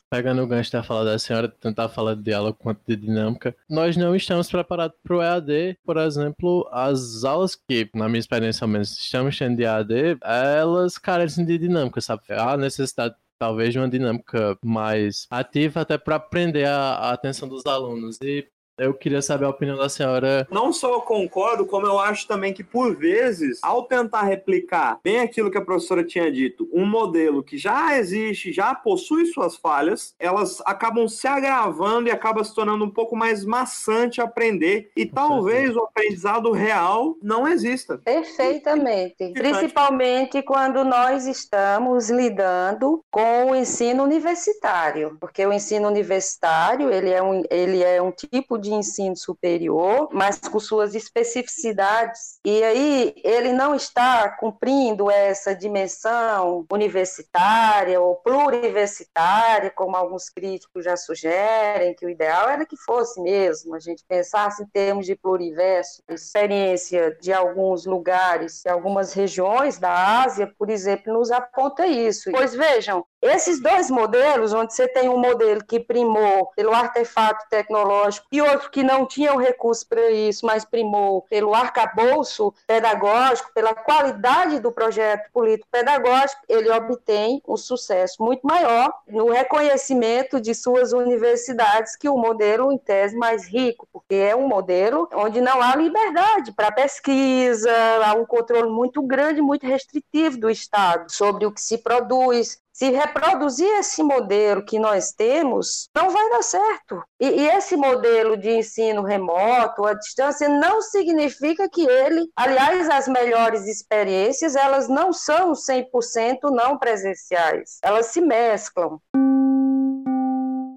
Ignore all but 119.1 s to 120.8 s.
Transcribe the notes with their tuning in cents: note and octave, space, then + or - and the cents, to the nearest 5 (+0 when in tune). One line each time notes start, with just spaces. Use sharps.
C4 +35
C4 -5